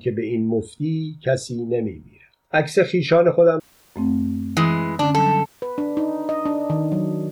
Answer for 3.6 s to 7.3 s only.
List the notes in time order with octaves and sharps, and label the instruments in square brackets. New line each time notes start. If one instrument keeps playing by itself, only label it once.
[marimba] F#2 A3 C4
[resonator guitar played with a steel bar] E3 G#3
[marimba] D3 C#4 [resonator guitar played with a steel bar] D4
[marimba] F#3 G3 [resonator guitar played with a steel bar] A4
[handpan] B4
D4
D#4
D#5
D4
D#3
F#3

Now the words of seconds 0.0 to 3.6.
که به این مفتی کسی نمیمیرد. عکس خیشان خودم